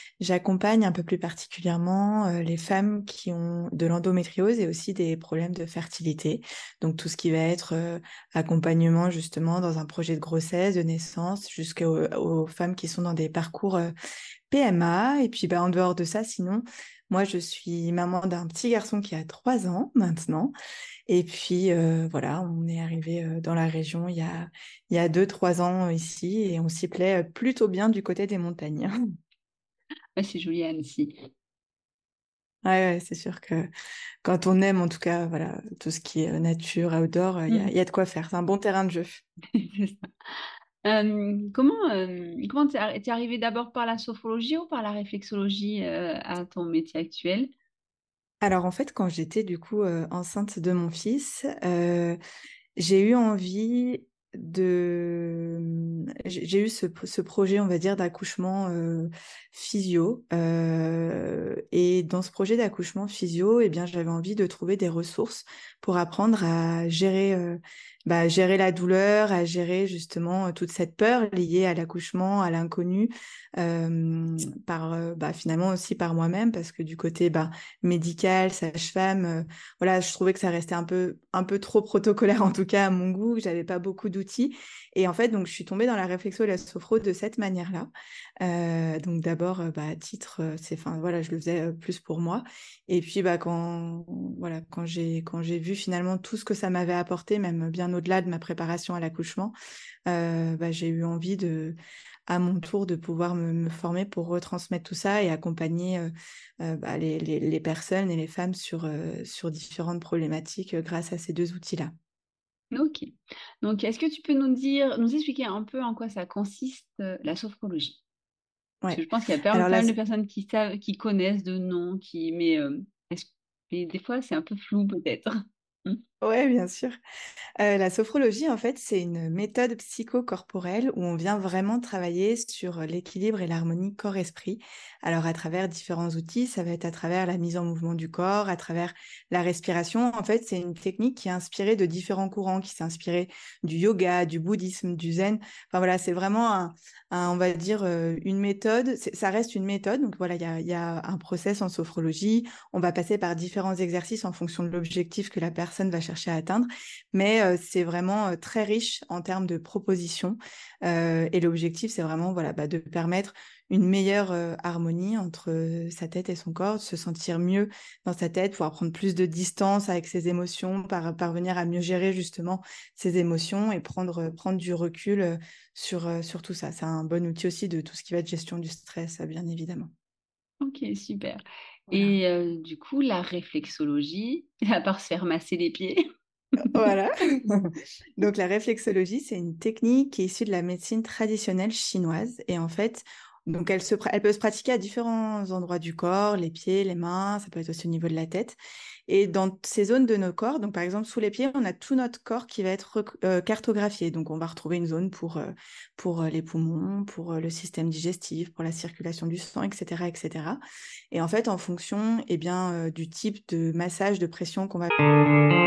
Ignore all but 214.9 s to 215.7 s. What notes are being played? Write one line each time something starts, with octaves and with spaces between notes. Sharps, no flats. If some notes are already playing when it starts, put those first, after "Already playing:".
Already playing: G#4 A#4
D3
D3
F3